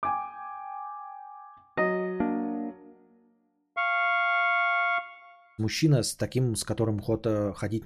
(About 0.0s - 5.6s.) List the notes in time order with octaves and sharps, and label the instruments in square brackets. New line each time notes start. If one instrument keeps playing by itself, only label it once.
[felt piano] G5 G#5 D6
[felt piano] F#3 [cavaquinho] D#5
[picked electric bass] A#3 D4
[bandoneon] F5 C#6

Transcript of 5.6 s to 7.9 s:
мужчина с таким, с которым э, ходить